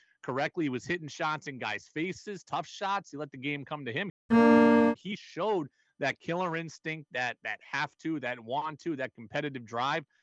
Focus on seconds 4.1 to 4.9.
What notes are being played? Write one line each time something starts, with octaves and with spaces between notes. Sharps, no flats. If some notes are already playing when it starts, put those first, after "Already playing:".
A#3 D4